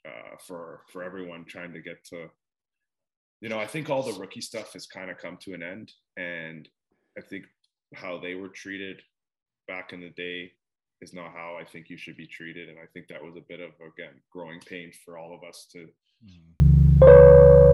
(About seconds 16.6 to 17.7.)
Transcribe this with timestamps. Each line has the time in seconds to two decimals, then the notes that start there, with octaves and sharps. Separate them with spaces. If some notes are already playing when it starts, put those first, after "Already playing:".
Already playing: C#2 C#3 E3
17.02 C5
17.07 B4 C#5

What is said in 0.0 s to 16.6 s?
uh, for for everyone trying to get to. You know, I think all the rookie stuff has kind of come to an end, and I think how they were treated back in the day is not how I think you should be treated. And I think that was a bit of again growing pain for all of us to Mhm.